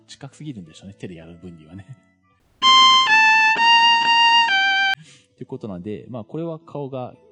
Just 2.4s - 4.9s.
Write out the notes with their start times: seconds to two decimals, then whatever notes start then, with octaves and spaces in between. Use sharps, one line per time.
2.63 C6
3.09 A5
3.58 A#5
4.05 A#5
4.51 G5